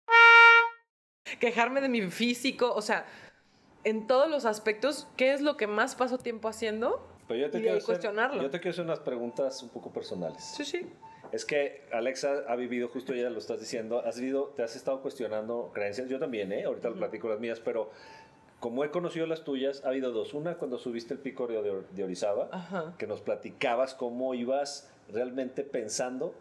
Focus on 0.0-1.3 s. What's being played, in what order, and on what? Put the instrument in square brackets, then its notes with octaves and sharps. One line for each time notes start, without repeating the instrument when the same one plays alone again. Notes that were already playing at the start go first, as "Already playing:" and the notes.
[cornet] A#4